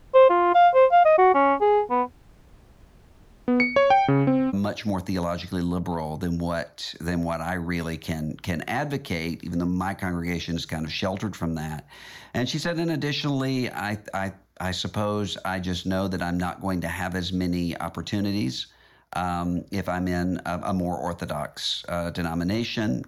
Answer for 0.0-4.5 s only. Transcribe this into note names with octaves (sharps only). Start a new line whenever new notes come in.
C5
F4
F5
C5
F5
D#5
F#4
C#4
G#4
B3
B3
C#7
C#5
G5
C#3
C4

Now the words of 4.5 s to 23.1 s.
much more theologically liberal than what than what I really can can advocate, even though my congregation is kind of sheltered from that. And she said, and additionally, I I, I suppose I just know that I'm not going to have as many opportunities um, if I'm in a, a more orthodox uh, denomination